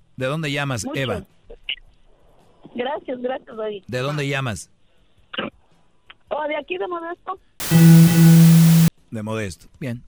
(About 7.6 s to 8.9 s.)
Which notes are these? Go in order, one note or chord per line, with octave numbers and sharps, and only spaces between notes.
E3
E3